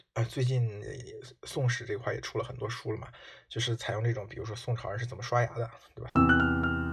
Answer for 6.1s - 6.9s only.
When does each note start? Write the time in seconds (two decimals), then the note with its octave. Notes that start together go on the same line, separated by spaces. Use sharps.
6.15 E2 C3 E3 E6
6.29 F#6
6.40 F6
6.63 F6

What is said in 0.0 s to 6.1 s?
呃，最近宋史这块也出了很多书了嘛，就是采用这种，比如说宋朝人是怎么刷牙的，对吧？